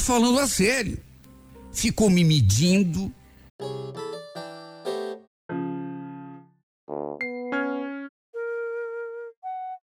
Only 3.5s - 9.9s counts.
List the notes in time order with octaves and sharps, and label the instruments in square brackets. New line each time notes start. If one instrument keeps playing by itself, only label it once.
[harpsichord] C2 G#4 C#5
E2 A4 B5
D5
E3 D4 G5
A3 B3 G4 C5 C#5 D#5
[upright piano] C#3 F3
[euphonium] D2
[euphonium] B3 [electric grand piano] C7
[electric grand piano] C#4 F6 G#6
[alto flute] A#4
F#5